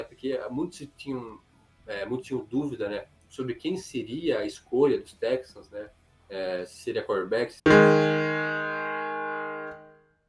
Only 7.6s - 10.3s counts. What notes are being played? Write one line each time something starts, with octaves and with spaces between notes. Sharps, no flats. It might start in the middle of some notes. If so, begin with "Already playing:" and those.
D#3 G#3